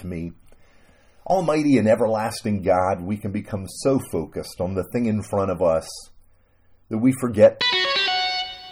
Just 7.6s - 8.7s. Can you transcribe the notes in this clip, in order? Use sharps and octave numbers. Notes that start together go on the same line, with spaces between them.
B4
F#4
C#5
G4
F#5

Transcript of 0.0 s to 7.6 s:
me? Almighty and everlasting God, we can become so focused on the thing in front of us that we forget